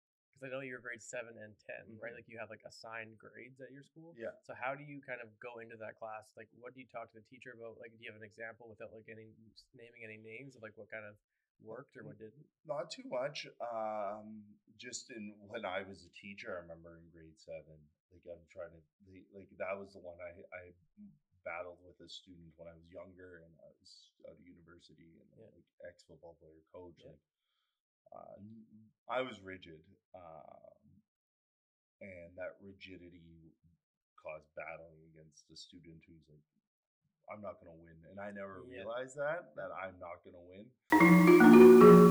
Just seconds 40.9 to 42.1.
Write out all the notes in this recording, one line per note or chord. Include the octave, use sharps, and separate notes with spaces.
D#4
F3 E4
F4
A#3 D4
F#4
F3 G#4